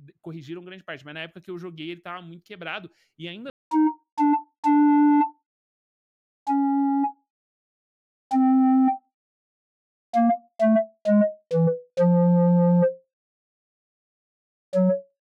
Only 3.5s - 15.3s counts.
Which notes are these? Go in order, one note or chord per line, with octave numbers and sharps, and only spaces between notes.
D#4
D4
D4
C#4
C4
A#3
A3
G#3
E3
F3
F#3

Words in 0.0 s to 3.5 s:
corrigiram grande parte, mas na época que eu joguei ele tava muito quebrado, e ainda